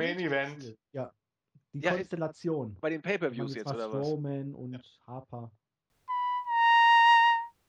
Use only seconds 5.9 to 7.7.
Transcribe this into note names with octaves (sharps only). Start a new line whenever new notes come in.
B5
A#5